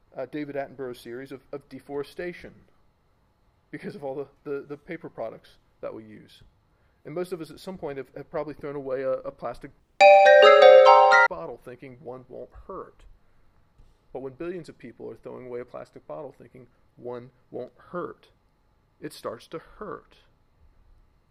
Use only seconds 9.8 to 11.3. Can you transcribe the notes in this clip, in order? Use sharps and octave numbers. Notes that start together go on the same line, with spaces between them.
D5 G5 D7 D#7
C5 D5 G6 A#6
G#4 C#5 D#6 E6 G#6 C7
C5 D5 F#5
F#5 G5 A#5 C6 E6
D#6 F6 A#6 B6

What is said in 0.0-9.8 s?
uh, David Attenborough series of, of deforestation because of all the, the, the, paper products that we use. And most of us at some point have, have probably thrown away a, a plastic